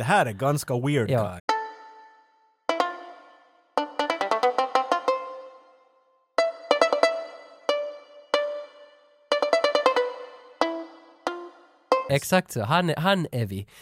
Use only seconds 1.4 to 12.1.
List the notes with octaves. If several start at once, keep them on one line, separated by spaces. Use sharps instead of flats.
A4
E4
F4
D4
D4
E4
G3
A3
B3
C4
C4
F4
C5
E5
D5
E5
D5
E5
D5
D5
D5
D5
E5
D5
D5
C5
B4
E4
F4
C5